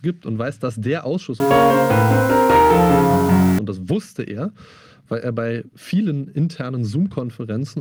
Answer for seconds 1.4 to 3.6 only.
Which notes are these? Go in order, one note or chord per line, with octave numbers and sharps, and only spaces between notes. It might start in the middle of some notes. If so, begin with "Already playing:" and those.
Already playing: C#3
A#3 C#5
A#3 C5
A2 B4
C4 B4
C4 A#4
D#2 A#4
F3 A4
C#3
F#1
F#2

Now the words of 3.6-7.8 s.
und das wusste er, weil er bei vielen internen Zoom-Konferenzen